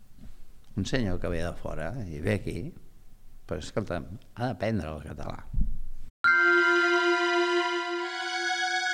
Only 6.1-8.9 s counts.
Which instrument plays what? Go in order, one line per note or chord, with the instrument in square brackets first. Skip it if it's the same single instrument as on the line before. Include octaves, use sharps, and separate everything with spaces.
[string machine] F4 B5 [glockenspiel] F6 G6 C7
[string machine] F#5 F#6 G#6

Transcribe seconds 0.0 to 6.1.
Un senyor que ve de fora i ve aquí, però escolta, ha d'aprendre el català.